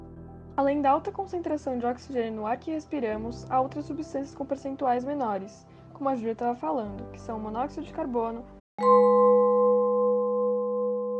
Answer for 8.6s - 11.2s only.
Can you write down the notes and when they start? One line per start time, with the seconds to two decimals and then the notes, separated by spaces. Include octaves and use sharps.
8.79 G#3 B4 C6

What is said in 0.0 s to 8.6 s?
Além da alta concentração de oxigênio no ar que respiramos, há outras substâncias com percentuais menores, como a Júlia estava falando, que são monóxido de carbono,